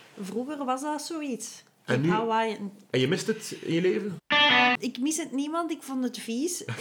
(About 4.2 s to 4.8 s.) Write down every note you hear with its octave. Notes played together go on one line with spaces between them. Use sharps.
D4
B3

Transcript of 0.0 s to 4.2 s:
Vroeger was dat zoiets. En nu- Hawaii. En je mist het in je leven?